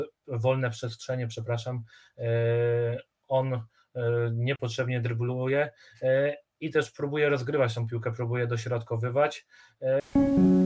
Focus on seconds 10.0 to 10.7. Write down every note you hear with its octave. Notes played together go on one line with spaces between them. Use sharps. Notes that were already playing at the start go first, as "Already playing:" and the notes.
C#4
F#3